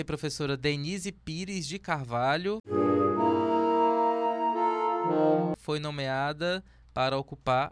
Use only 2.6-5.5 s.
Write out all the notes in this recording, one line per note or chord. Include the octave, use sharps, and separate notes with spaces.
G2 A#2 G#4
A#3 E4 A#5
F4 A4
D#3 F3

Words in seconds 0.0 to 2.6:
e professora Denise Pires de Carvalho